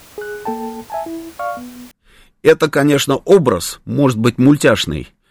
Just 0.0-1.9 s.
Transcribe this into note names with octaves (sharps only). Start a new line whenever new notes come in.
G#4 F#6
A#3 A4 G5 A5
E5 G#5 A5
E4
D5 F5 C#6 F6
B3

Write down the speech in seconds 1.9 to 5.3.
это, конечно, образ, может быть, мультяшный,